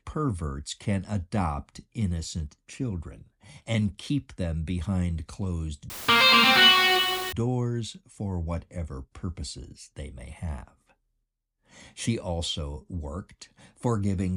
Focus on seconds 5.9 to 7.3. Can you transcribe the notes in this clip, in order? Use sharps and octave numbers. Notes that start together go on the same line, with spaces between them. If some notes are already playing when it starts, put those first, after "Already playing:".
A#3
C5
A#3
C4
F#4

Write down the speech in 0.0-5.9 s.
perverts can adopt innocent children and keep them behind closed